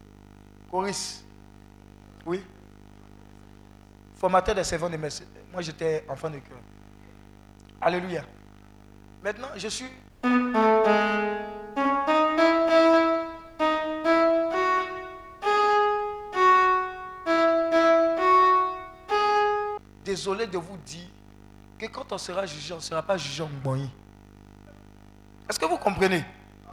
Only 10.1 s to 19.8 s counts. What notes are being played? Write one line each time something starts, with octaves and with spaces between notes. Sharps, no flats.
B3
A3
G#3
C#4
D#4
E4
E4
D#4
E4
F#4
G#4
F#4
E4
E4
F#4
G#4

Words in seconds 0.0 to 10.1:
Coris Oui. Formateur des servants de messe. Moi, j'étais enfant de cœur. Alléluia. Maintenant, je suis